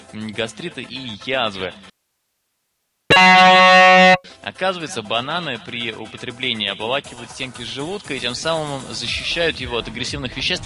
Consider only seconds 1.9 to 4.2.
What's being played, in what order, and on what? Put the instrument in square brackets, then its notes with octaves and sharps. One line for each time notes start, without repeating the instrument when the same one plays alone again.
[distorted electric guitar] C#5 F#5